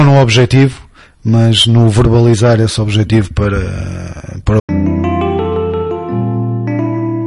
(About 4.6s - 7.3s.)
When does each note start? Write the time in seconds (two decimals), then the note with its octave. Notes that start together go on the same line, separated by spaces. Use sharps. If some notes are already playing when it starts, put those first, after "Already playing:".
4.69 F2 E3 G3 C4 D4
4.86 E4
5.04 F4
5.21 G4
5.39 A4
5.56 A4
5.74 A4
5.91 F4
6.09 A#2 G3 C4
6.67 D4
6.79 E4